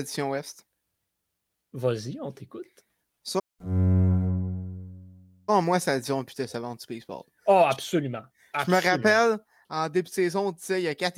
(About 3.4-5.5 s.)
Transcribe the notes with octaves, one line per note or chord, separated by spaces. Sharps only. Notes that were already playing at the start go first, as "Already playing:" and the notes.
F#2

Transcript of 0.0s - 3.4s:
division Ouest? Vas-y, on t'écoute. Ça,